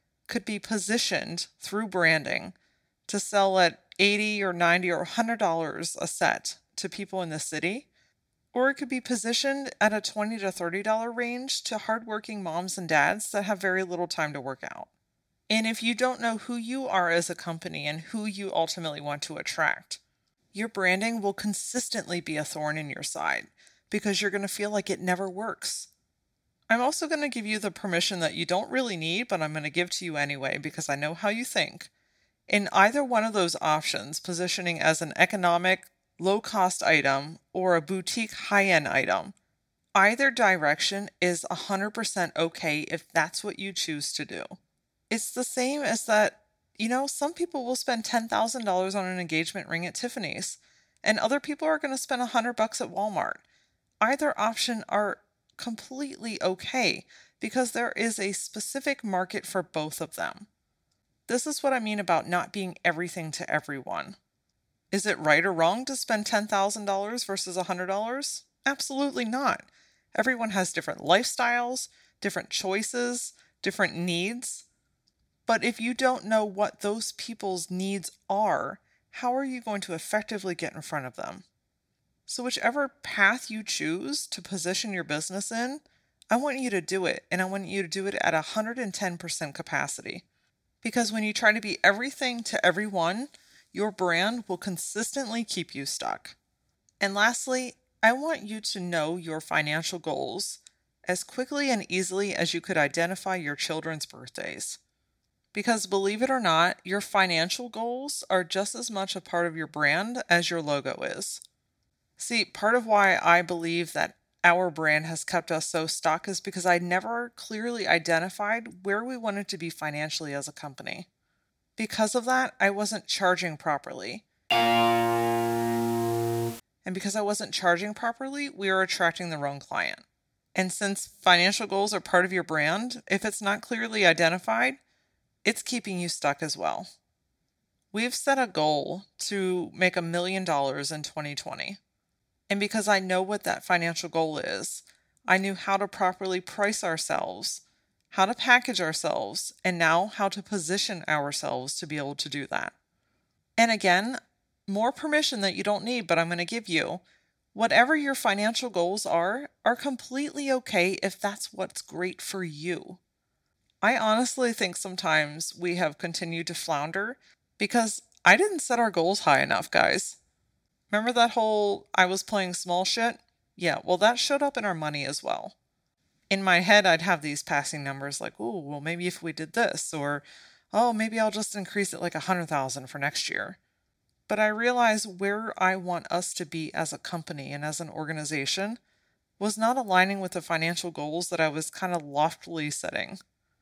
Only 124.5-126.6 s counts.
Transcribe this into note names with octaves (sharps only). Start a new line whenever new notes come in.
A#2 F5